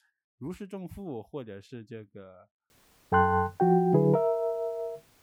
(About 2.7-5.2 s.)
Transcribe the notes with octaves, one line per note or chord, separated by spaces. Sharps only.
F#2 A4 G5 A5 C6 F#6
F3 F#4 G5
D3 F#3 E4 G#4 B4
A#4 E5